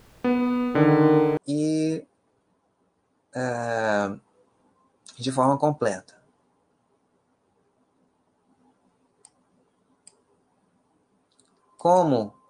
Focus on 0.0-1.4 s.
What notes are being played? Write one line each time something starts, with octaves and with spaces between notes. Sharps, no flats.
B3
D3 D#3